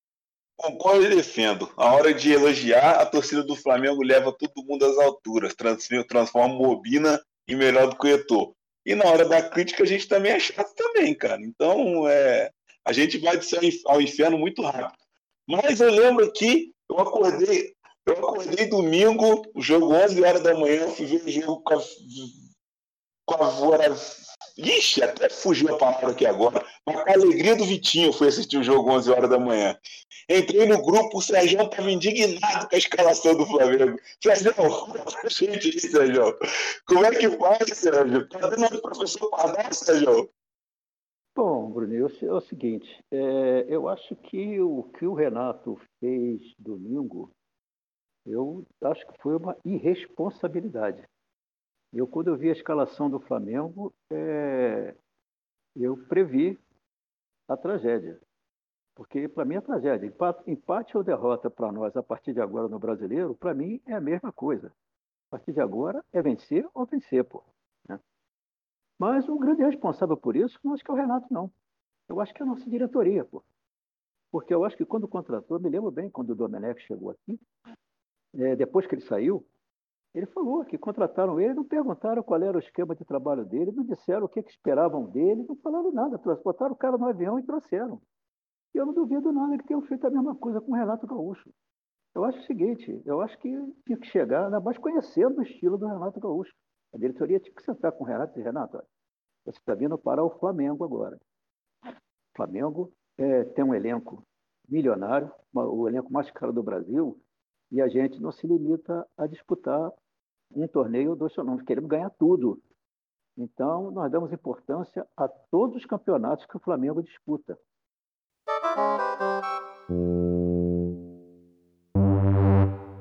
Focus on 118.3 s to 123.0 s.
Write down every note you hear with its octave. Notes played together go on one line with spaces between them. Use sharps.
A4 D5 D#5
E4 F4 E5 D6
G#3 C#4
G4 B4 C5
G3 G4 C5
G5 C#6 E6
F2
G2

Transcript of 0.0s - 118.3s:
Concordo e defendo. A hora de elogiar, a torcida do Flamengo leva todo mundo às alturas, transforma Mobina em melhor do que o Eto'o. E na hora da crítica a gente também é chato também, cara. Então, é, a gente vai do céu ao inferno muito rápido. Mas eu lembro que eu acordei, eu acordei domingo, o jogo 11 horas da manhã, fui ver o jogo com Ixi, até fugiu a palavra aqui agora. A alegria do Vitinho fui assistir o jogo 11 horas da manhã. Entrei no grupo, o Sérgio estava indignado com a escalação do Flamengo. Sérgio, gente aí, Sérgio. Como é que faz, Sérgio? Tá dando o professor Pardal, Sérgio? Bom, Bruno, é o seguinte, é, eu acho que o que o Renato fez domingo, eu acho que foi uma irresponsabilidade. Eu, quando eu vi a escalação do Flamengo, é, eu previ a tragédia. Porque, para mim, é tragédia. Empate, empate ou derrota para nós a partir de agora no brasileiro, para mim, é a mesma coisa. A partir de agora é vencer ou vencer, pô. Né? Mas o grande responsável por isso não acho que é o Renato, não. Eu acho que é a nossa diretoria, pô. Porque eu acho que quando contratou, me lembro bem quando o Domenech chegou aqui, é, depois que ele saiu, ele falou que contrataram ele, não perguntaram qual era o esquema de trabalho dele, não disseram o que, que esperavam dele, não falaram nada. Botaram o cara no avião e trouxeram. E eu não duvido nada que tenham feito a mesma coisa com o Renato Gaúcho. Eu acho o seguinte, eu acho que tinha que chegar, ainda mais conhecendo o estilo do Renato Gaúcho. A diretoria tinha que sentar com o Renato e dizer, Renato, olha, você está vindo para o Flamengo agora. O Flamengo é, tem um elenco milionário, o elenco mais caro do Brasil, e a gente não se limita a disputar um torneio do seu nome, queremos ganhar tudo. Então, nós damos importância a todos os campeonatos que o Flamengo disputa.